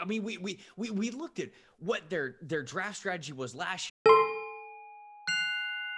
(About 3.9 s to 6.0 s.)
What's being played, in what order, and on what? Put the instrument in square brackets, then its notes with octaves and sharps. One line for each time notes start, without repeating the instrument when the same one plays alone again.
[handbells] A4 C6 [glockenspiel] G#5
[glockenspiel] F#6 C7 F7